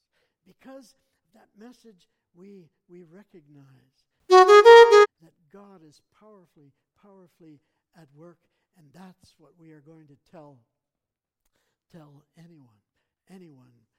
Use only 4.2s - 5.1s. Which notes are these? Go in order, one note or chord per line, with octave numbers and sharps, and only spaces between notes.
F#4
G#4
A#4
G#4